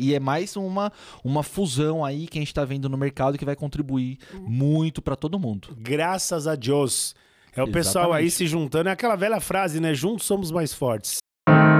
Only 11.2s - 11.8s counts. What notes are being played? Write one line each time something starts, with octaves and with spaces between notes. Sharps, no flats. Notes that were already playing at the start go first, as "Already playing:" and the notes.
D#3 A3 C4